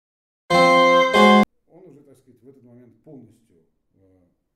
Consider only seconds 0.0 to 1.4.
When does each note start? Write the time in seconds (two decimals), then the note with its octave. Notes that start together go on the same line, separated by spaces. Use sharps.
0.51 F3 C4 C5
1.14 G#3 F#4 C5 C#5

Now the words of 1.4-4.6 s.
он уже, так сказать, в этот момент полностью э,